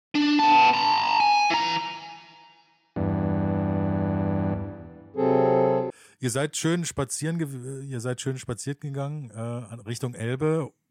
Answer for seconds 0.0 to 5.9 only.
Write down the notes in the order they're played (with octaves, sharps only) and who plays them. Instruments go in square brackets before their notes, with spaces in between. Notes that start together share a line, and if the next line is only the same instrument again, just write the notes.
[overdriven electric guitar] D4
B3 A5
A5 A#5
G#5
E3 A#5
[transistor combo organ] E2 G2
[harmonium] C3 F#3 C4 G#4 A4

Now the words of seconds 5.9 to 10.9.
Ihr seid schön spazieren, ihr seid schön spaziert gegangen äh, Richtung Elbe.